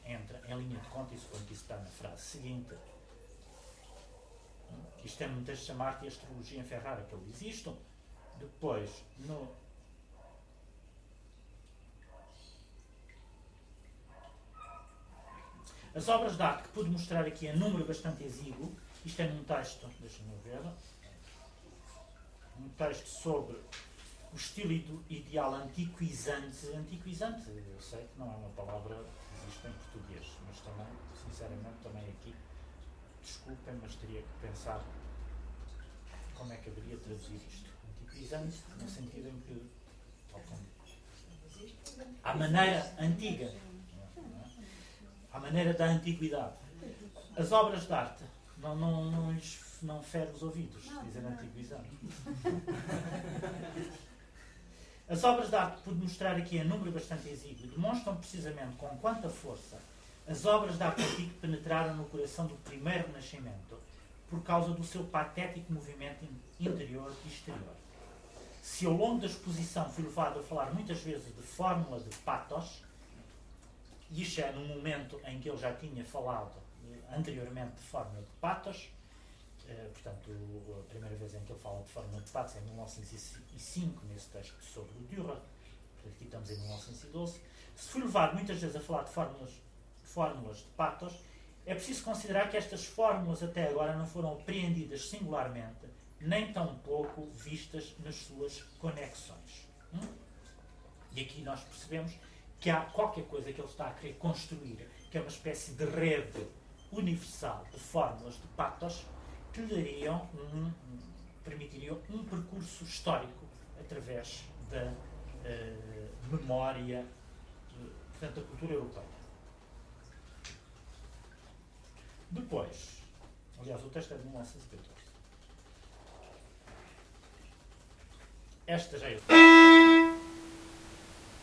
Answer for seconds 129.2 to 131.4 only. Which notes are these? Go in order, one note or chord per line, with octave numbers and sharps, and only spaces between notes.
E4